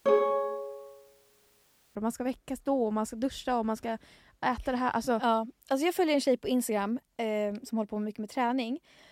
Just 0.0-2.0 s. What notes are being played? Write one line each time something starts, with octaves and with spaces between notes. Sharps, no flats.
G#4 C#5